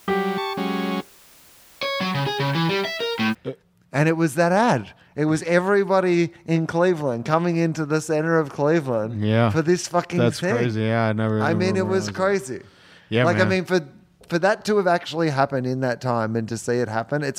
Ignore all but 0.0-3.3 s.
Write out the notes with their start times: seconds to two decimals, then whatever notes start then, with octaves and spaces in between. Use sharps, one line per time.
0.08 F#3 G3 G4
0.38 A5 C#6
0.57 F#3 G#3 C#4
1.83 C#5
2.01 F#3
2.15 C#3
2.27 G#4
2.40 C#3
2.55 E3
2.69 G3
2.85 E5
3.00 A#4
3.19 A2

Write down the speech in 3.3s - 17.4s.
Uh, and it was that ad. It was everybody in Cleveland coming into the center of Cleveland Yeah. for this fucking That's thing. crazy. Yeah, I never. I mean, it was crazy. Yeah, like I man. mean, for for that to have actually happened in that time and to see it happen, it's